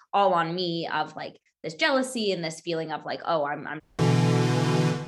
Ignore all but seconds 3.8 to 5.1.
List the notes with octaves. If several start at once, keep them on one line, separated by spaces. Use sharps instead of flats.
B2 D3 E3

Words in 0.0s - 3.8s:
all on me of like this jealousy and this feeling of like oh I'm I'm